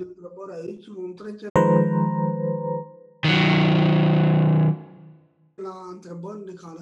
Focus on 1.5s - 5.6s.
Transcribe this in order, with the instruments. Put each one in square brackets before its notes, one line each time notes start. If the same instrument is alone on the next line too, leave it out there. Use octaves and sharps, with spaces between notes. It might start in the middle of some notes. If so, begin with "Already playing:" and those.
[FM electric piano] D#3 F3 G#3 B4 C5 A#5
[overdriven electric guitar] D#3 F#3